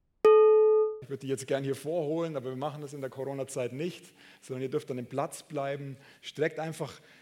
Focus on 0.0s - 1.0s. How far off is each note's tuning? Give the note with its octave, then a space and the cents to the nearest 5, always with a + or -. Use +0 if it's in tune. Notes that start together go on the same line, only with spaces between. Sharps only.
A4 -30